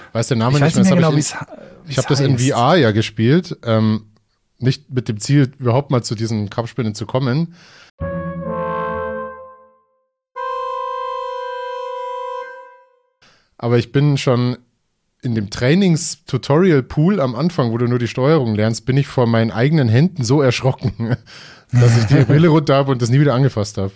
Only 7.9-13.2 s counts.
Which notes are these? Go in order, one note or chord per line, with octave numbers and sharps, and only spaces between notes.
E2 E3 F3 C#5
A3 C5
B4 C5 C6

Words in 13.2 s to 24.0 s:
aber ich bin schon in dem Trainings-Tutorial-Pool am Anfang, wo du nur die Steuerung lernst, bin ich vor meinen eigenen Händen so erschrocken, dass ich die Brille runter habe und das nie wieder angefasst habe.